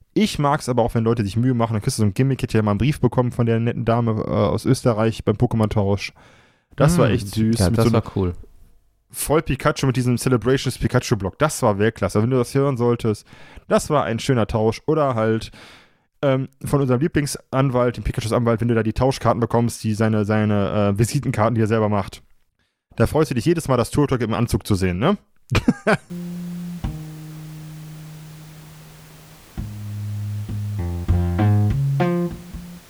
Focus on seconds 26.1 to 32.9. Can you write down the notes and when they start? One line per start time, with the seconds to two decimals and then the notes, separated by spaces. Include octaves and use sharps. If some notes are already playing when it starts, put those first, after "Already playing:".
Already playing: F3
26.84 D#3
29.57 G#2
30.49 G#2
30.78 F2
31.08 F2
31.38 G#2
31.70 C#3
32.00 F3
32.31 F3
32.53 F3